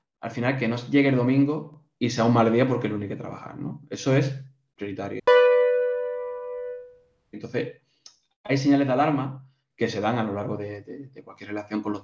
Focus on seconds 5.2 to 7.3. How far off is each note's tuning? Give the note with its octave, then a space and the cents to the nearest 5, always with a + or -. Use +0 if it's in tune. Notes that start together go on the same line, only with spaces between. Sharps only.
B4 +0 D5 +0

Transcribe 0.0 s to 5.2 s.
al final que no llegue el domingo y sea un mal día porque lo único que trabajar, ¿no? Eso es prioritario.